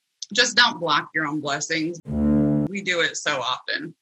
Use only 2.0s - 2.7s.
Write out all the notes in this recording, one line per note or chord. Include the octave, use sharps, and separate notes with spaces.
D2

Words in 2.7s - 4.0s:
We do it so often.